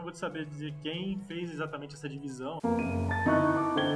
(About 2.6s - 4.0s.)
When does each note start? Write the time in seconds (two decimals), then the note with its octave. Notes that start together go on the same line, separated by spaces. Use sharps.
2.63 F2 A#3 B3
2.79 F#1 D#7
3.08 A5 A6
3.25 G1 D#4 E4 C#6 F#6
3.55 A5 D6
3.75 D3 A4 C5 G5 G#6 G7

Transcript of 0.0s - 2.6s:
não vou saber dizer quem fez exatamente essa divisão,